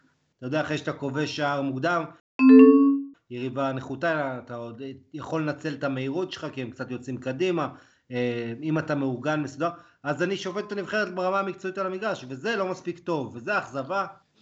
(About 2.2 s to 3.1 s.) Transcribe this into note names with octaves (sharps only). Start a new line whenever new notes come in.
C4
A4
C#4